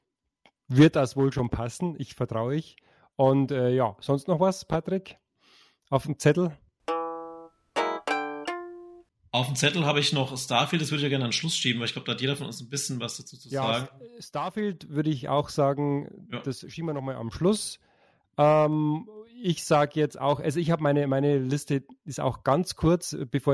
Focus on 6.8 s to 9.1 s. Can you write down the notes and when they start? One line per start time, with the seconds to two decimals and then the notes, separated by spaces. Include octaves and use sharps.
6.88 E3
7.76 F#3 G#3 A#3 E4
8.07 D3 G5
8.47 F4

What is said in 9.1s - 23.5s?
Auf dem Zettel habe ich noch Starfield, das würde ich ja gerne an den Schluss schieben, weil ich glaube, da hat jeder von uns ein bisschen was dazu zu ja, sagen. Starfield würde ich auch sagen, ja. das schieben wir nochmal am Schluss. Ähm, ich sage jetzt auch, also ich habe meine, meine Liste ist auch ganz kurz, bevor